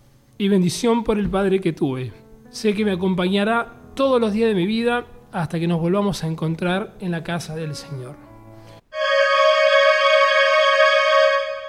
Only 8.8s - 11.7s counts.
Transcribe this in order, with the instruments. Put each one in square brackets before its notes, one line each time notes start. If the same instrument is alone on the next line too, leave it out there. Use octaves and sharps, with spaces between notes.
[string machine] C#5 D#5 C#6 G6 G#6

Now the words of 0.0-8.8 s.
y bendición por el padre que tuve. Sé que me acompañará todos los días de mi vida hasta que nos volvamos a encontrar en la casa del Señor.